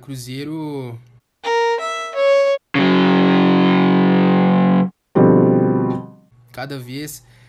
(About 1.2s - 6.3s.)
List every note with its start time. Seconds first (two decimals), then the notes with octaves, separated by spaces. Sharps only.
1.44 A#4
1.80 E5
2.15 C#5
2.75 C#3 F#3
5.15 B2 D3 F3 G3 C4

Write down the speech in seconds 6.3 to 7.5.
cada vez